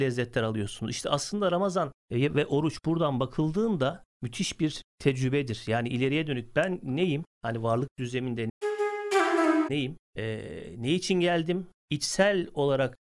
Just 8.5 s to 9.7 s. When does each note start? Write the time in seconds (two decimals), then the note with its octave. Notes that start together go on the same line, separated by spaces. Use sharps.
8.62 G#4
8.79 G#4
9.12 G4
9.20 E4
9.28 F4
9.37 E4
9.44 D#4